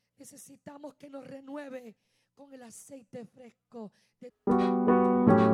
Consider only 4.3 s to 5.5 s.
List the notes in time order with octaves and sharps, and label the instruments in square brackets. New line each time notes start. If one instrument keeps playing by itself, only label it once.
[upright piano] G3 B3 F#4
G3 B3 F#4
A2 F#3 A3 C#4 G4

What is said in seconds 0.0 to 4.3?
necesitamos que nos renueve con el aceite fresco de